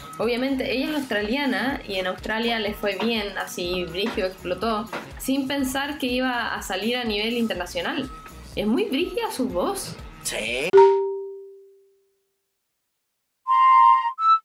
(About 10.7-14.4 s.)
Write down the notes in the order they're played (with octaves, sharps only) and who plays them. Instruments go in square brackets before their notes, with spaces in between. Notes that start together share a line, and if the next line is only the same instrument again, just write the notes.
[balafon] G4 A#5
[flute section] A#5 C6
E6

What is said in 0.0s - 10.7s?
obviamente, ella es australiana y en Australia le fue bien, así Brigio explotó, sin pensar que iba a salir a nivel internacional. Es muy brígida su voz. Sí.